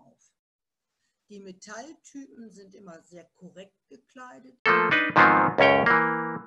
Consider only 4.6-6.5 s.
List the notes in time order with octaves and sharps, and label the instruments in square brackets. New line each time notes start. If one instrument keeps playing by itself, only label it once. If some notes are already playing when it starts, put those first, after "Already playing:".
[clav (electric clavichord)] F3 A3 A#3 A4
D4 D#4 B4
G#2 D#3 F3 F#3 B3 C4
C#2 F#2 C#4 C#5 G5
E3 A#3